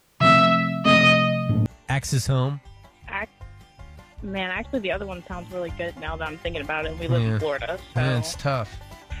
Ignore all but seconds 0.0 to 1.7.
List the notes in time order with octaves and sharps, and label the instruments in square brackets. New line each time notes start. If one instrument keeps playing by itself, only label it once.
[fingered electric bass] C3 F3 A3 C4 [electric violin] E5
[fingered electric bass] C3 F3 A3 C4 [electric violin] D#5
[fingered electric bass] A2 F#3 A#3 D4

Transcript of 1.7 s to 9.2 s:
ex's home. Act- Man, actually, the other one sounds really good now that I'm thinking about it. We live Yeah. in Florida, so Yeah, it's tough.